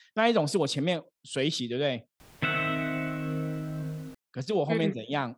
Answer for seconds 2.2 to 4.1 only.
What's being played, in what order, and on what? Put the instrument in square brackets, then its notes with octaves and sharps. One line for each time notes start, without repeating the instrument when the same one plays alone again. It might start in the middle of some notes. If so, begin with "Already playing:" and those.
[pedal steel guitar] D#3 C4 E5 F#5